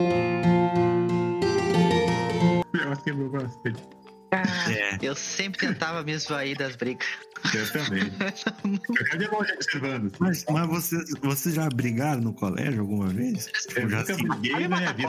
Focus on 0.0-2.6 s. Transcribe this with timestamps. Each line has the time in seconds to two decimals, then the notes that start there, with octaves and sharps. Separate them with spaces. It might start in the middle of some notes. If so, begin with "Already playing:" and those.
Already playing: F3 F4
0.10 A#2
0.43 F3
0.75 A#2
1.09 F3
1.42 A#2 G4
1.58 G4
1.70 G4
1.74 F3 A4
1.91 A#4
2.07 A#2 A#4
2.29 A4
2.40 F3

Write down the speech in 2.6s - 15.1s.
ela quebrou o braço dele. É. Eu sempre tentava me esvair das brigas. Eu também. Longe observando. Mas, mas vocês, vocês já brigaram no colégio alguma vez? Eu já nunca briguei na minha matar vida.